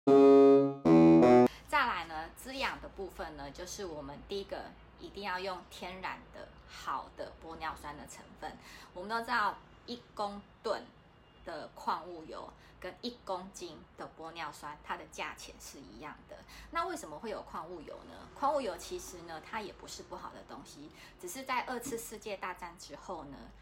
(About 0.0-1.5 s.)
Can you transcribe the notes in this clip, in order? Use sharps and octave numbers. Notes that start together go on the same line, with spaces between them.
C#3
E2
B2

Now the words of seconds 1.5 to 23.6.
再来呢，滋养的部分呢，就是我们第一个一定要用天然的好的玻尿酸的成分。我们都知道，一公吨的矿物油跟一公斤的玻尿酸，它的价钱是一样的。那为什么会有矿物油呢？矿物油其实呢，它也不是不好的东西，只是在二次世界大战之后呢，